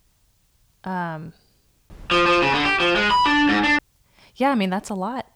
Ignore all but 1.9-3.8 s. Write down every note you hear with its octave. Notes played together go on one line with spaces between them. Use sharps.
F3
F3
C#3
D3
G4
F3
G#3
B5
D4
G#2
D4